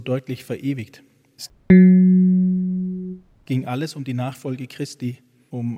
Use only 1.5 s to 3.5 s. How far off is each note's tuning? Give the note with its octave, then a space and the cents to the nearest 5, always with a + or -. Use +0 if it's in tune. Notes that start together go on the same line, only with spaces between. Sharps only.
F#3 -10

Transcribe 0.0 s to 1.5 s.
deutlich verewigt. Es